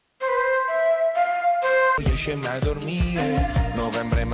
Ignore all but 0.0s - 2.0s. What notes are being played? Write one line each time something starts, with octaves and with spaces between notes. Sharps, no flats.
C5
B4
C5
E5
F5
C5